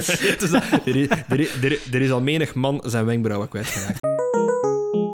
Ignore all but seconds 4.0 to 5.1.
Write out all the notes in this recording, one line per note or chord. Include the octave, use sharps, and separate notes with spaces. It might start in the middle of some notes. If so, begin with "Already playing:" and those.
C#3 D#5
B4
F3 G#3 A#4
B4
C#3 G#4
F3 G#3